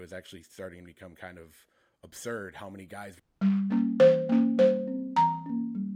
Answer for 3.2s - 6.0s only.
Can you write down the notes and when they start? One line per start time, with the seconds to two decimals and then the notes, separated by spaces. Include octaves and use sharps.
3.41 G3
3.70 A#3 C#4
4.00 E3 C5
4.29 A#3 C#4
4.58 G3 C5
4.88 C4
5.16 E3 A#5
5.46 A#3 C#4
5.75 G3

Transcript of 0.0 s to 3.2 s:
was actually starting to become kind of absurd how many guys